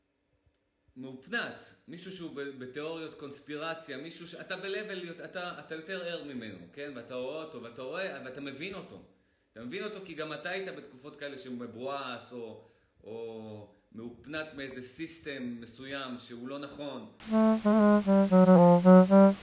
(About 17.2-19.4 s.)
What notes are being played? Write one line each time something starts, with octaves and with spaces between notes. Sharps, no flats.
A3
G#3
A3
G#3
G3
F#3
F#3
F3
F#3
G3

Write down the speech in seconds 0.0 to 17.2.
מאופנת, מישהו שהוא בתיאוריות קונספירציה, מישהו שאתה ב-level, אתה, אתה יותר ער ממנו, כן? ואתה רואה אותו, ואתה רואה, ואתה מבין אותו. אתה מבין אותו כי גם אתה היית בתקופות כאלה שהוא מבואס, או, או מהופנט מאיזה סיסטם מסוים שהוא לא נכון,